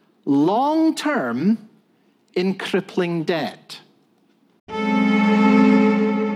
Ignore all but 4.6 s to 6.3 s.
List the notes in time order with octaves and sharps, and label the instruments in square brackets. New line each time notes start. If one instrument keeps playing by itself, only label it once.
[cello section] F#3 G#3 C4 C#4 A4